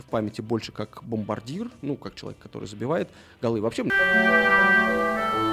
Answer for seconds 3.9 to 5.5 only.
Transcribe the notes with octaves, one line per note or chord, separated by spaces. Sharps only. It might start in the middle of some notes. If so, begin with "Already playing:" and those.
Already playing: G4
F#3
A3
E3
G3
F#3
A3
E3 G4
A3
G3 A4
A2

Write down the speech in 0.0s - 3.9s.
в памяти больше как бомбардир, ну, как человек, который забивает голы. Вообще,